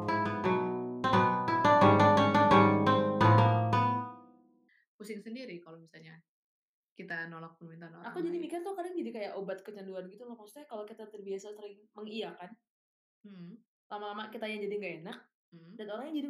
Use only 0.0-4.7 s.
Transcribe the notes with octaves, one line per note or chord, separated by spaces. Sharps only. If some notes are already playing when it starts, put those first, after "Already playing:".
Already playing: G#2 F3
E4
B3
B2 F#3
C4
B2 F#3 B3
E4
D4
G#2 D#3 G3 C#4
D4
C#4
D4
G#2 D#3 G3 C#4
C4
A2 F3 B3
A#3
B3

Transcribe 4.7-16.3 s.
pusing sendiri kalau misalnya kita nolak permintaan orang Aku jadi mikir tuh kadang jadi kayak obat kecanduan gitu loh. Maksudnya kalau kita terbiasa sering mengiyakan, Hmm, lama-lama kitanya jadi nggak enak, hmm, dan orangnya jadi